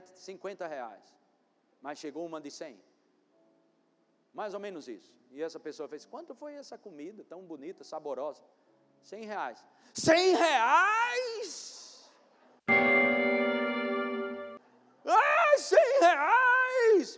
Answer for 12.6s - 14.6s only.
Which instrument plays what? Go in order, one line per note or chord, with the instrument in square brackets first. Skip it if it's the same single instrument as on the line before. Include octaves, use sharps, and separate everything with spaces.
[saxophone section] G2 A#4 D5 [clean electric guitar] A#3 B3 C#5 [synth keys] G4 [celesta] C7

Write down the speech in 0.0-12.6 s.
50 reais, mas chegou uma de 100. Mais ou menos isso. E essa pessoa fez: quanto foi essa comida tão bonita, saborosa? 100 reais. 100 reais!